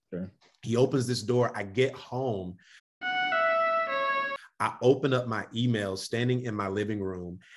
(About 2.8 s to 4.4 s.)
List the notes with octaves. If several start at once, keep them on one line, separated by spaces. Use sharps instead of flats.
F#5
E5
C#5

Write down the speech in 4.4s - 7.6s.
I open up my email standing in my living room,